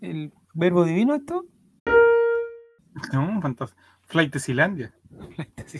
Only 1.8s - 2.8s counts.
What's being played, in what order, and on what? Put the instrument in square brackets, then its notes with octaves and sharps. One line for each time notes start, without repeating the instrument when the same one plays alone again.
[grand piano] A#4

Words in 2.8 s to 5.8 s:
No, fantástico. Flight de Silandia.